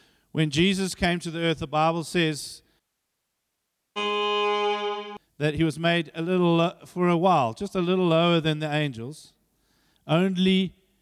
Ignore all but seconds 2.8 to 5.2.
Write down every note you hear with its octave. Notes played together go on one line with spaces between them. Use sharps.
G#3